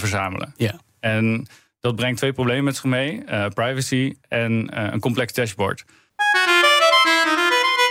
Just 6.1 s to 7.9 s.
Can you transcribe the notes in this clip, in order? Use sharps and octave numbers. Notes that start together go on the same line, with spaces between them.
G#5
F#4
F4
D5
E5
C6
E4
D#4
F4
B4
C6
B4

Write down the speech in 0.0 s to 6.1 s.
verzamelen. Ja. En dat brengt twee problemen met zich mee: eh, privacy en eh, een complex dashboard.